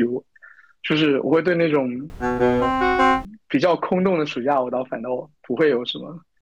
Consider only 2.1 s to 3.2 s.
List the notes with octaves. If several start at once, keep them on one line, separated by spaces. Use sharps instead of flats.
B2
B2
C4
F#4
C4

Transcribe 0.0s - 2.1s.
我就是我会对那种